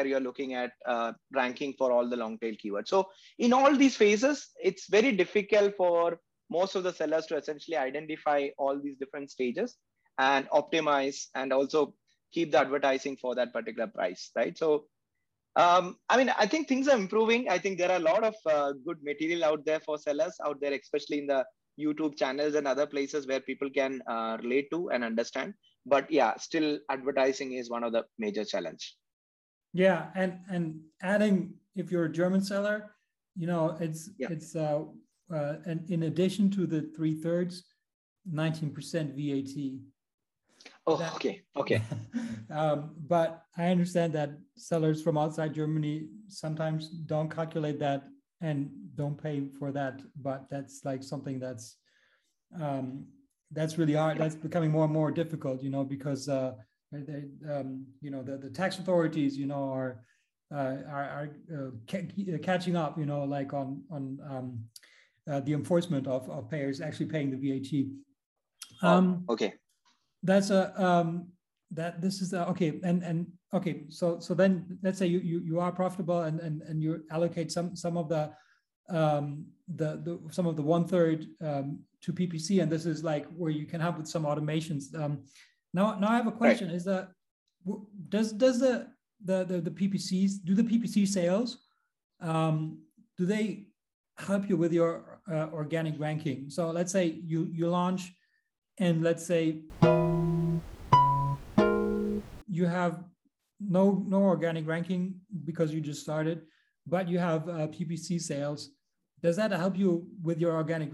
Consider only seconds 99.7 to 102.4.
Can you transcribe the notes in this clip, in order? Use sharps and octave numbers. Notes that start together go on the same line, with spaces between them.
E3 F4 B4 D#5
C#3 B5
G#3 F4 G#4 A#4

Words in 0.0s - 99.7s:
you're looking at uh, ranking for all the long tail keywords. So in all these phases it's very difficult for most of the sellers to essentially identify all these different stages and optimize and also keep the advertising for that particular price, right? So, um, I mean, I think things are improving. I think there are a lot of uh, good material out there for sellers out there, especially in the YouTube channels and other places where people can uh, relate to and understand. But yeah, still advertising is one of the major challenge. Yeah, and and adding if you're a German seller, you know, it's yeah. it's uh, uh, and in addition to the three thirds, nineteen percent VAT Oh, that, okay, okay. um, but I understand that sellers from outside Germany sometimes don't calculate that and don't pay for that. But that's like something that's um, that's really hard. That's becoming more and more difficult, you know, because uh, they, um, you know the, the tax authorities, you know, are uh, are, are uh, ca- catching up, you know, like on on um, uh, the enforcement of, of payers actually paying the VAT. Oh, um, oh, okay that's a um, that this is a, okay and and okay so so then let's say you you, you are profitable and, and and you allocate some some of the um the, the some of the one third um, to ppc and this is like where you can have with some automations um now now i have a question right. is that does does the, the the the ppcs do the ppc sales um do they help you with your uh, organic ranking so let's say you you launch and let's say